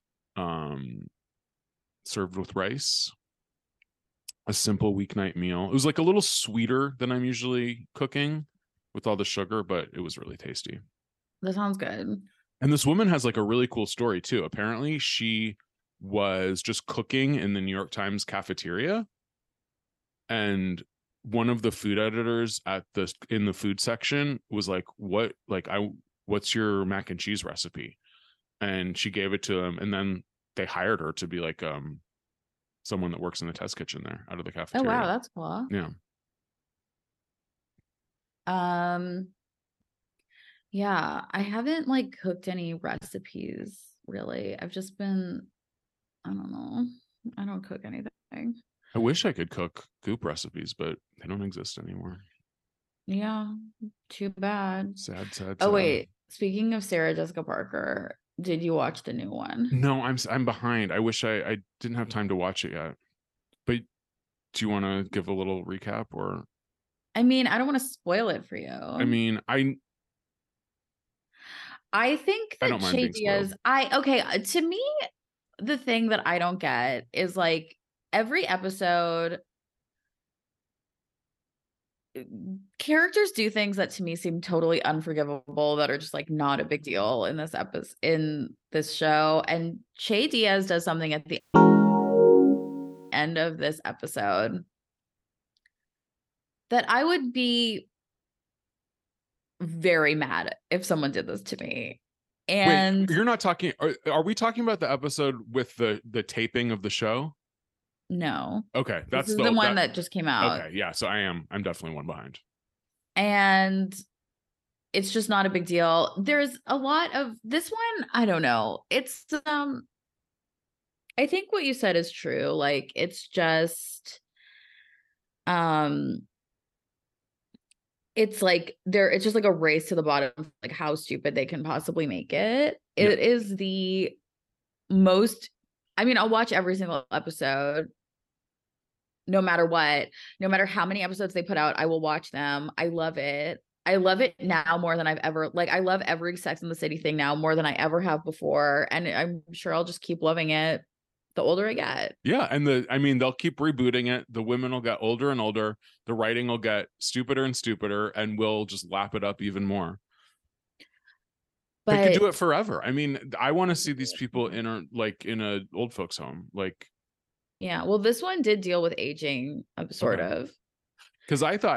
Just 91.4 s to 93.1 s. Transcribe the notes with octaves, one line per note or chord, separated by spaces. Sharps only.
E3 G#3 C#4 F#4 A#4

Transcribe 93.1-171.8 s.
end of this episode that I would be very mad if someone did this to me. And wait, you're not talking are, are we talking about the episode with the the taping of the show? no. Okay, that's is the, one that, just came out. Okay, yeah, so I am I'm definitely one behind. And it's just not a big deal. There's a lot of this one, I don't know. It's um I think what you said is true. Like it's just um it's like they're it's just like a race to the bottom of like how stupid they can possibly make it. It is the most I mean, I'll watch every single episode no matter what, no matter how many episodes they put out, I will watch them. I love it. I love it now more than I've ever like I love every Sex in the City thing now more than I ever have before and I'm sure I'll just keep loving it the older I get. Yeah, and the I mean they'll keep rebooting it. The women will get older and older. The writing will get stupider and stupider, and we'll just lap it up even more. But they could do it forever. I mean, I want to see these people in a like in a old folks home, like yeah, well this one did deal with aging uh, sort Okay. of. because I thought.